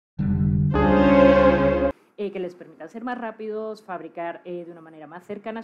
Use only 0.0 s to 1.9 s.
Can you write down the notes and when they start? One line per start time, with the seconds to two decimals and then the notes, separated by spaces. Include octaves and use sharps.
0.19 F1 D3 G3
0.74 C#2 G3 C#4 D4 F4 G#4 C5